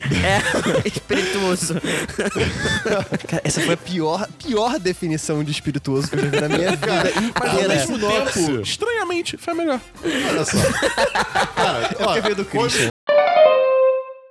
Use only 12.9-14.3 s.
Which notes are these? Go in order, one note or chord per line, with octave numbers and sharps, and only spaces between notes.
D5
F#5
F5
D#5
C5